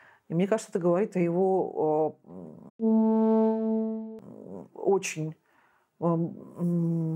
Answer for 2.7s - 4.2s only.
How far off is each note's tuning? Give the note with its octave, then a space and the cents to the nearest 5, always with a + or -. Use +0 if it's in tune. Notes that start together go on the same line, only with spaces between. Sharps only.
A3 +5